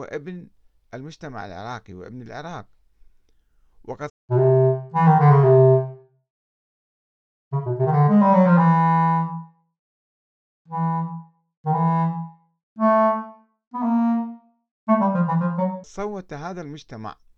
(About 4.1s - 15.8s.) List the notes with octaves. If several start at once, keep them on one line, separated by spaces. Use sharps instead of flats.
B2
C3
E3
D#3
D3
C#3
C3
C#3
B2
C3
D#3
D3
G#3
G3
F#3
F3
E3
E3
D#3
E3
A3
B3
A#3
A3
G3
F3
E3
F3
F#3